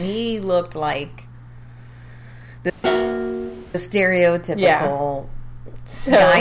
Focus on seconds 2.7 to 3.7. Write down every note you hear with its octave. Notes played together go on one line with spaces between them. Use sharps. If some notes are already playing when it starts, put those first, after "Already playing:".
A#3 F#4 E5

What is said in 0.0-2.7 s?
he looked like the